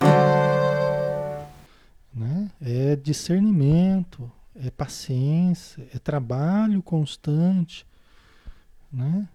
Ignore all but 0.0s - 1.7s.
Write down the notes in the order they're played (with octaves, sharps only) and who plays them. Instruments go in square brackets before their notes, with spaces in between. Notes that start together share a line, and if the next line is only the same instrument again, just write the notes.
[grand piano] D3 D4 F#4 [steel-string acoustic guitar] F#3 G3 [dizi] C5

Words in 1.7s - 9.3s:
Né? É discernimento, é paciência, é trabalho constante. Né?